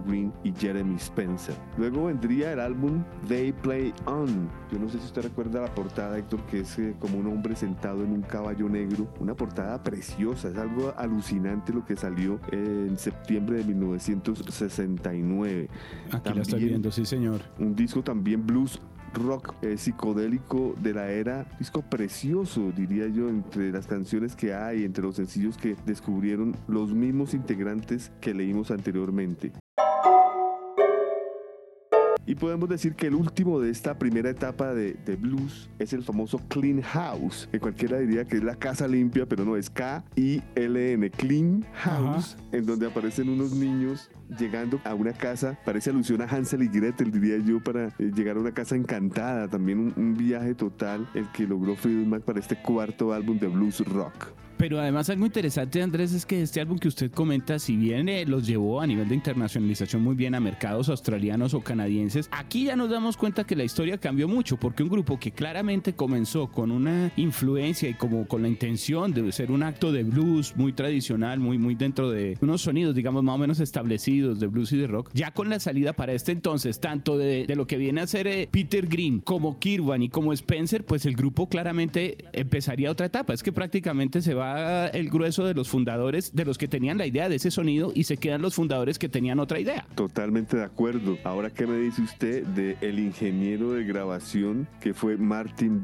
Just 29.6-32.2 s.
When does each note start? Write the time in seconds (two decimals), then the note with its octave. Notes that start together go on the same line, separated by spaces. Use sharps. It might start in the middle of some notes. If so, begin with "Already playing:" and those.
29.78 D5 D#5 G5 B5 C6 E6
30.03 F#4 F#5 A#5 B5 D#6
30.78 G4 G#4 C#5 D5 E5
31.92 A4 B4 D5 E5 A5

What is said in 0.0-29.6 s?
Green y Jeremy Spencer. Luego vendría el álbum They Play On. Yo no sé si usted recuerda la portada, Héctor, que es eh, como un hombre sentado en un caballo negro. Una portada preciosa, es algo alucinante lo que salió en septiembre de 1969. Aquí la estoy viendo, sí señor. Un disco también blues rock eh, psicodélico de la era, disco precioso, diría yo, entre las canciones que hay, entre los sencillos que descubrieron los mismos integrantes que leímos anteriormente.